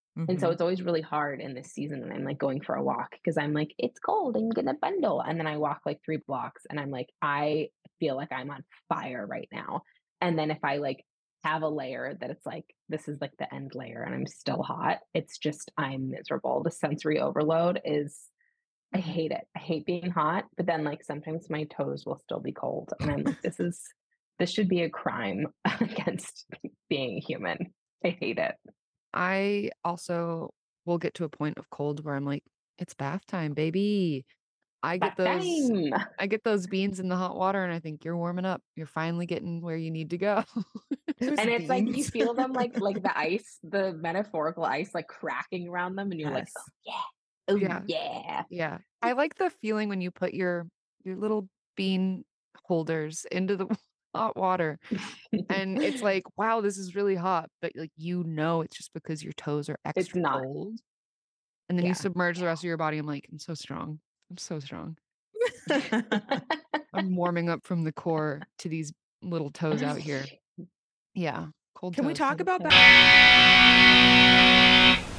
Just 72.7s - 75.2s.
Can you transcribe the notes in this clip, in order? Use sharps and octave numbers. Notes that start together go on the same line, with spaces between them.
F#3 B3